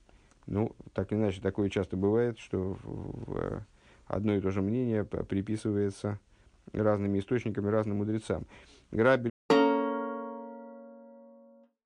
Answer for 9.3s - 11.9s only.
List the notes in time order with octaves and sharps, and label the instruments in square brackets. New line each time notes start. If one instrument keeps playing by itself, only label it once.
[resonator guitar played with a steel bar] A#3 C#4 A#5 [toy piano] A4